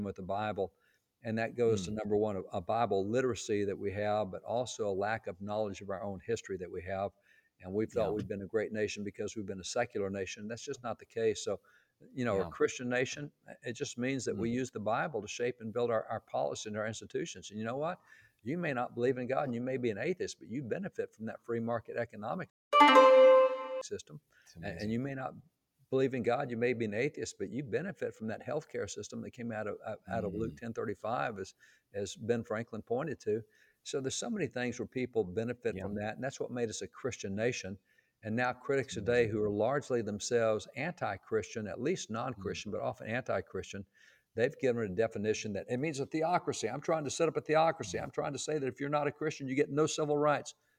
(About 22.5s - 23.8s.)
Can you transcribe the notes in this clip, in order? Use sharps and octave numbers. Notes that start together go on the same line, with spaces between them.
D5
D4
C4
C5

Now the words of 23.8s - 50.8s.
system. And you may not believe in God, you may be an atheist, but you benefit from that healthcare system that came out of out mm-hmm. of Luke 10:35, mm-hmm. as as Ben Franklin pointed to. So there's so many things where people benefit yeah. from that, and that's what made us a Christian nation. And now critics today, who are largely themselves anti-Christian, at least non-Christian, mm-hmm. but often anti-Christian, they've given a definition that it means a theocracy. I'm trying to set up a theocracy. I'm trying to say that if you're not a Christian, you get no civil rights.